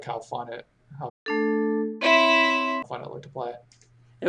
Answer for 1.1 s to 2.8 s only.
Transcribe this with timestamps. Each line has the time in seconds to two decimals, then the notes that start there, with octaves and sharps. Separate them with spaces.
1.26 A3 D4 A4
2.01 C4 E4 C#5 E5 C6